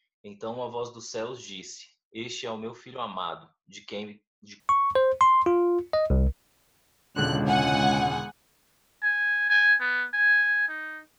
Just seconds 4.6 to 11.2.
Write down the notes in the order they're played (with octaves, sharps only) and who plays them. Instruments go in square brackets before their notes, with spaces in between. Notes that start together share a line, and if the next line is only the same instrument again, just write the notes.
[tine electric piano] C#6
C5
C6
F4
D#5
C2
[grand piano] E1 D3 [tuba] C#2 [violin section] F#6
[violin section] F#5 G#5
[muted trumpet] G#5
G#5
B3
G#5
D#4